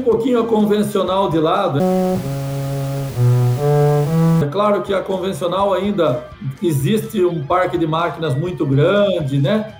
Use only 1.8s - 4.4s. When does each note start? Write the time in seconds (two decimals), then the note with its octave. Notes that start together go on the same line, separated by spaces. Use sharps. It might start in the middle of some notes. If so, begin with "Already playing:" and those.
Already playing: F#3
2.20 C#3
3.13 B2
3.60 D3
4.07 E3